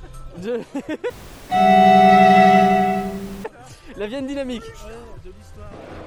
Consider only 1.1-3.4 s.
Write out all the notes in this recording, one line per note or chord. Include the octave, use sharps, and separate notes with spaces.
C#3 F#3 G3 E5 F#5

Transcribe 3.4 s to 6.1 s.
la Vienne dynamique. Ouais, de l'histoire.